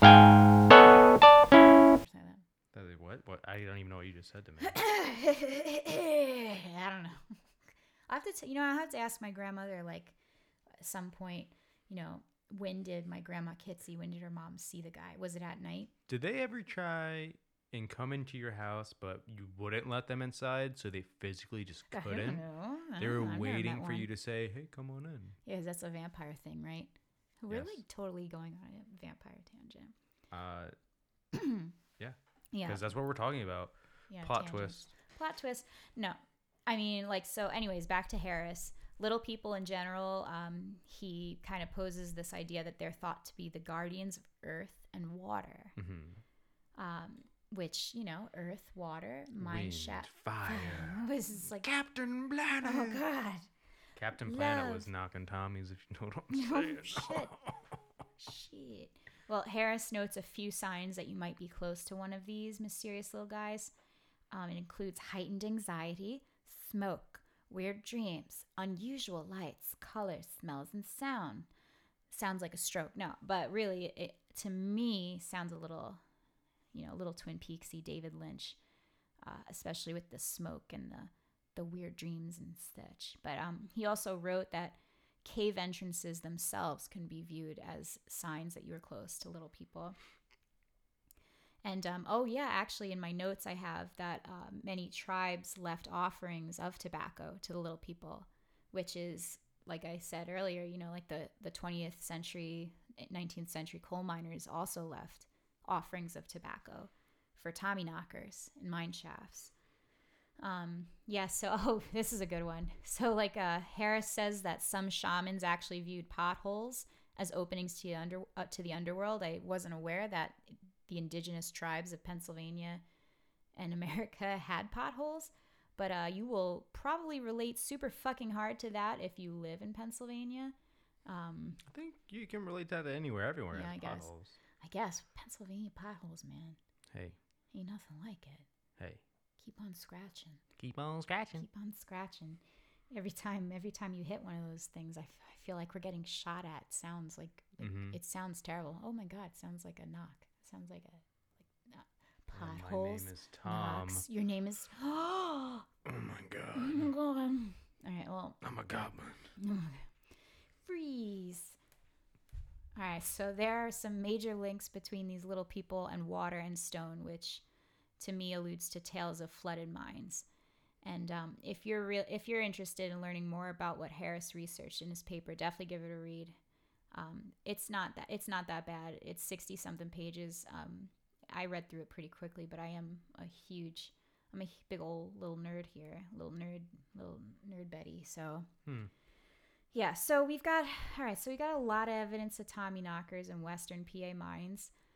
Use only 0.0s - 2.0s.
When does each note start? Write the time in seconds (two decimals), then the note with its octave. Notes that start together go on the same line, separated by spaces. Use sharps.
0.02 G#2 F5 G5 G#5
0.70 B3 A4 C#5 D#5 F#5 G#5
1.22 D5 A5
1.52 C#4 E4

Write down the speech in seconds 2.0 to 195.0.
say that? That is- What? What? I don't even know what you just said to me. I don't know. I have to, t- you know, I have to ask my grandmother like at some point, you know, when did my grandma Kitsy, when did her mom see the guy? Was it at night? Did they ever try and come into your house, but you wouldn't let them inside, so they physically just couldn't? They were know. Waiting for one. you to say, "Hey, come on in." Yeah, that's a vampire thing, right? We're Yes. like totally going on a vampire tangent. Uh, Yeah. Yeah, because that's what we're talking about. yeah. Plot tangents. twist. Plot twist. No. I mean, like, so, anyways, back to Harris. Little people in general, um, he kind of poses this idea that they're thought to be the guardians of earth and water, hmm um, which, you know, earth, water, mine Wind, shaft. fire. This is like, Captain Planet. oh, God. Captain Planet was knocking Tommy's. if you know what I'm No saying. shit. Shit. Well, Harris notes a few signs that you might be close to one of these mysterious little guys. Um, it includes heightened anxiety, smoke, weird dreams, unusual lights, colors, smells, and sound. Sounds like a stroke, no, but really, it to me sounds a little, you know, little Twin Peaksy, David Lynch, uh, especially with the smoke and the the weird dreams and such. But um, he also wrote that cave entrances themselves can be viewed as signs that you're close to little people. And um, oh yeah, actually, in my notes I have that uh, many tribes left offerings of tobacco to the little people, which is like I said earlier, you know, like the the 20th century, 19th century coal miners also left offerings of tobacco for Tommy knockers and mine shafts. Um, yeah, so oh, this is a good one. So like uh, Harris says that some shamans actually viewed potholes as openings to the under uh, to the underworld. I wasn't aware that the indigenous tribes of Pennsylvania and America had potholes, but uh, you will probably relate super fucking hard to that if you live in Pennsylvania. Um, I think you can relate to that to anywhere, everywhere. Yeah, I guess. potholes. I guess Pennsylvania potholes, man, Hey, ain't nothing like it. hey, Keep on scratching. keep on scratching. keep on scratching every time every time you hit one of those things I, f- I feel like we're getting shot at sounds like, like Mhm. it sounds terrible oh my god sounds like a knock sounds like a like uh, Oh, potholes my name is Tom. knocks. your name is oh Oh my god, Oh my god all right well I'm a goblin. freeze all right so there are some major links between these little people and water and stone which to me alludes to tales of flooded mines. And um, if you're real if you're interested in learning more about what harris researched in his paper definitely give it a read. Um, it's not that it's not that bad. It's 60 something pages. Um, i read through it pretty quickly but i am a huge i'm a big old little nerd here little nerd little nerd betty so Hmm. Yeah, so we've got all right. So we got a lot of evidence of Tommy knockers in Western PA mines.